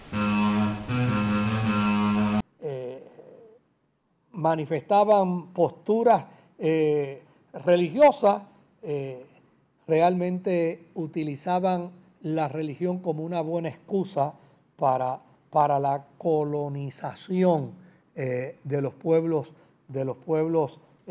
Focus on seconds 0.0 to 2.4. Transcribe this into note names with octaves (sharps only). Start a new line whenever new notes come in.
G#2
B2
G#2
G#2
A2
G#2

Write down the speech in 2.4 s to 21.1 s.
eh, manifestaban posturas eh, religiosas, eh, realmente utilizaban la religión como una buena excusa para, para la colonización de los pueblos, de los pueblos